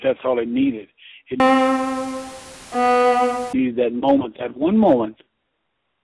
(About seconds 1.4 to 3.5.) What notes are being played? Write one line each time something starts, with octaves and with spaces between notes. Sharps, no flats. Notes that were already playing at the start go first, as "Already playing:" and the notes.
Already playing: C4
B3